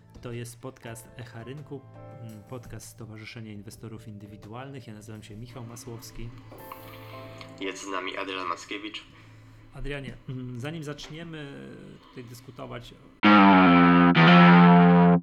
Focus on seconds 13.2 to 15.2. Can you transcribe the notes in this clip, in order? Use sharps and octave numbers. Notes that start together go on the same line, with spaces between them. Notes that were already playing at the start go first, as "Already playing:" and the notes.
G#2
G2
F#2
F2
E2
F2